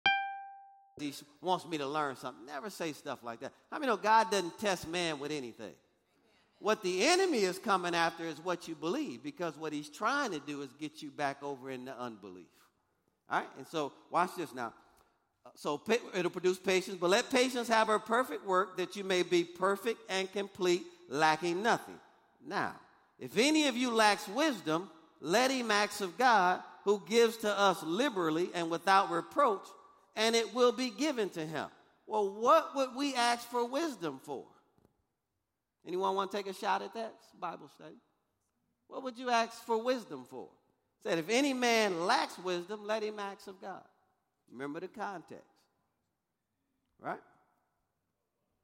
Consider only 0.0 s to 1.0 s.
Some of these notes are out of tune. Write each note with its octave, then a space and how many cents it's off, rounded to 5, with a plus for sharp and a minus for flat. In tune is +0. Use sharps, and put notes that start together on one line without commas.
G5 +10